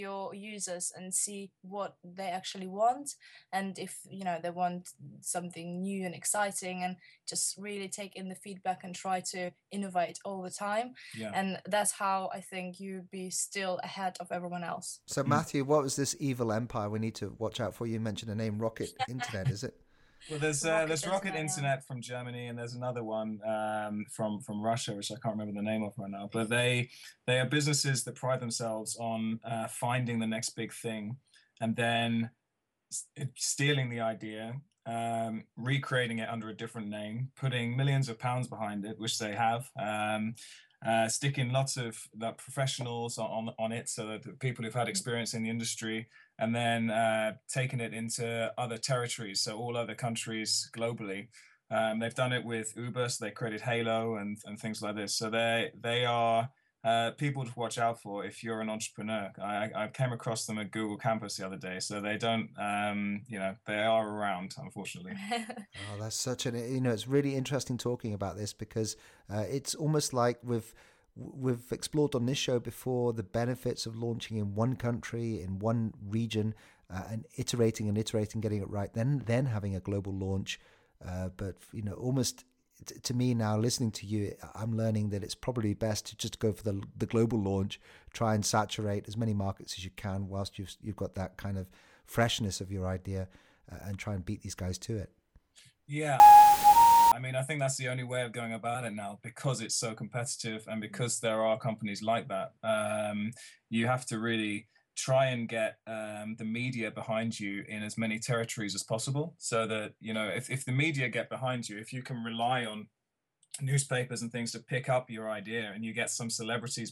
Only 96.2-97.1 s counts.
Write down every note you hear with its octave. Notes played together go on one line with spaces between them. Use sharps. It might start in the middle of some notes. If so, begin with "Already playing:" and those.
Already playing: G#5
G#5
A#5